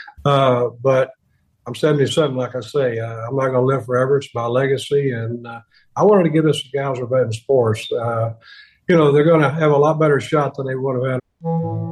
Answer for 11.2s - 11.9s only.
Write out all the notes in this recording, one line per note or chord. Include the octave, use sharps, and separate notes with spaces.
E3
A2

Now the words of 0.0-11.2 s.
Uh, but I'm 77, like I say. Uh, I'm not going to live forever. It's my legacy, and uh, I wanted to give this to guys who are betting sports. Uh, you know, they're going to have a lot better shot than they would have had